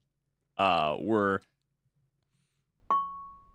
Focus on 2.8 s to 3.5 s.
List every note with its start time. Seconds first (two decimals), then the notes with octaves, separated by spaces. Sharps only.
2.91 C#6